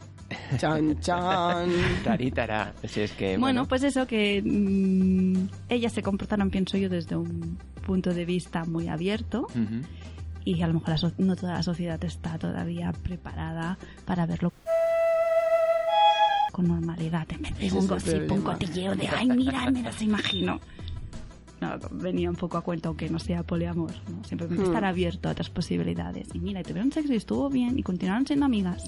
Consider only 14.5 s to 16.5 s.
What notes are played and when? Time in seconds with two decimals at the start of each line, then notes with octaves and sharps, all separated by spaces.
14.67 E5
15.90 G#5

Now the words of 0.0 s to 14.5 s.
Chan, chan. Taritara. Si es que, Bueno, pues eso, que mm, ellas se comportaron, pienso yo, desde un punto de vista muy abierto Ujú. Y a lo mejor la so- no toda la sociedad está todavía preparada para verlo